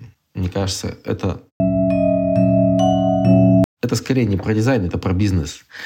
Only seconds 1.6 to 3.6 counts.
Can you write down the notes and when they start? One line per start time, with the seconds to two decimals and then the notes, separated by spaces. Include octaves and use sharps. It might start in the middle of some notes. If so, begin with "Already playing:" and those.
Already playing: A#2 F#3 C#4 E5
1.90 D#5
2.36 A#2 F#3 C#4 E5
2.79 F#5
3.24 A#2 F#3 C#4 E5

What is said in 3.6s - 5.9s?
это скорее не про дизайн, это про бизнес.